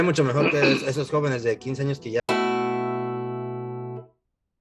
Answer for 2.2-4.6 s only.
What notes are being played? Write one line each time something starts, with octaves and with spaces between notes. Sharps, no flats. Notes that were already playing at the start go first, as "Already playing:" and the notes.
B2 A3 E4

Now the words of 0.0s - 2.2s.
mucho mejor que esos jóvenes de 15 años que ya